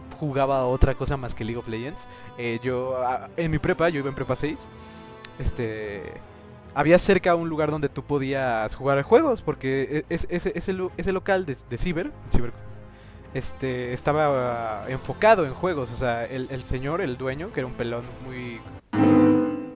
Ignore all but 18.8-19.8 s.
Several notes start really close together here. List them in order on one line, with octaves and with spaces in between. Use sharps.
G#2 D#3 C4 D3 B3